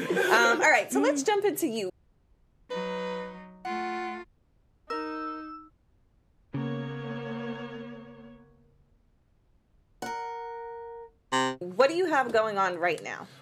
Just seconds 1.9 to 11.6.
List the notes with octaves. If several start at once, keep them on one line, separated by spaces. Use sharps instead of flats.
F#3 D#4 B4
A3 F4 F#5
D#4 A#4 E6
C#3 A#3 B3 C#5
A#4 F#5
C3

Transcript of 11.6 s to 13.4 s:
What do you have going on right now?